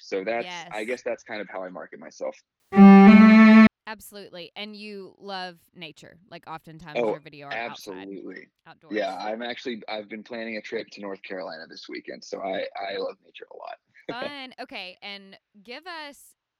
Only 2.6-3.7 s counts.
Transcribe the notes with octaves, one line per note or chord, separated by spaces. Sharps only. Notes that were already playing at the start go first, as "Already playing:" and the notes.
G3
A3